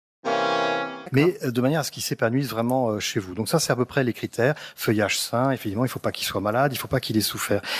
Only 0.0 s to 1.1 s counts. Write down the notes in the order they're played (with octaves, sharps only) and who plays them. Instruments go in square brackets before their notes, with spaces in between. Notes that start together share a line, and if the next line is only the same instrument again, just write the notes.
[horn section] C3 E3 A#3 C#4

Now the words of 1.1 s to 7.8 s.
mais euh, de manière à ce qu'il s'épanouisse vraiment euh, chez vous. Donc ça, c'est à peu près les critères. Feuillage sain, effectivement, il faut pas qu'il soit malade, il faut pas qu'il ait souffert.